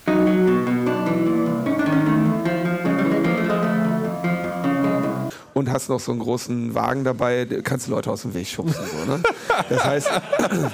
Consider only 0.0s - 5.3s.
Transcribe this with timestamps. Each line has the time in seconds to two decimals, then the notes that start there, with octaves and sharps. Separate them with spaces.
0.08 F#3 D#4
0.27 F#3
0.47 B2
0.67 B2
0.86 B1 D4
1.06 E3
1.27 A#2
1.46 C2
1.66 G#2 C#4
1.79 D4
1.86 D#3
1.92 C#4
2.06 E2 A3
2.25 E2
2.45 F3
2.65 F3
2.85 C#3 G#3
2.98 G3
3.05 E3
3.11 G#3
3.24 F3 A#3
3.37 A3
3.44 F3
3.50 G#3
3.63 D2 A3
3.84 D2
4.04 F2
4.24 F3
4.44 F2
4.64 C#3
4.84 C2 G#3
5.03 C2